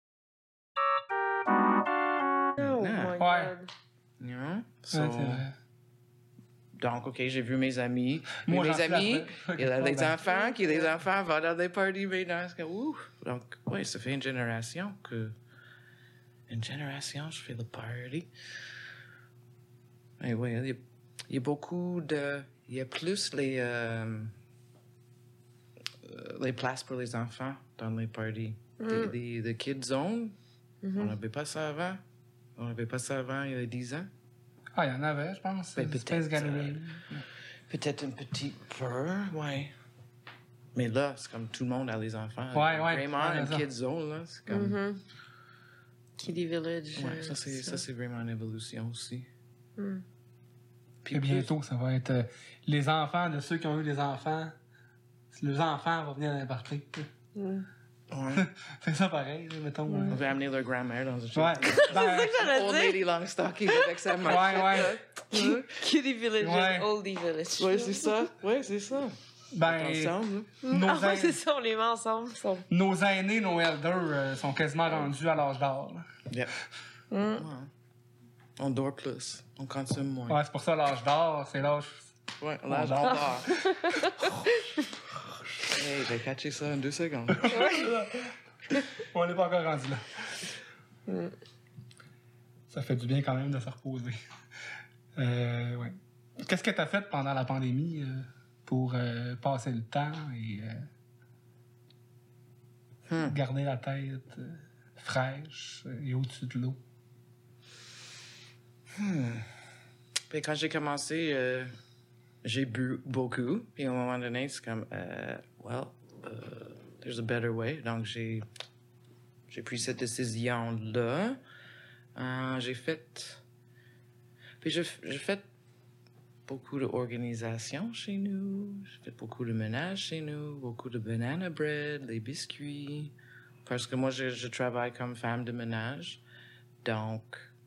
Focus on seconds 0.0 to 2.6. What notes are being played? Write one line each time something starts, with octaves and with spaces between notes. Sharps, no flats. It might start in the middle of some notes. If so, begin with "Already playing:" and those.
C#5 A#5 D6 E6
G4 A#4 G5
G3 G#3 B3 D4 D#4 F#4
D4 F#4 F5 A5 C6
C#4 F#4